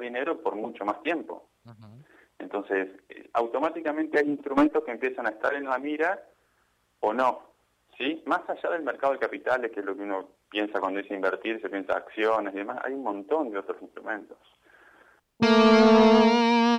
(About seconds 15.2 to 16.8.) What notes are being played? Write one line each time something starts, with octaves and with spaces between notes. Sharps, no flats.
A3 A#3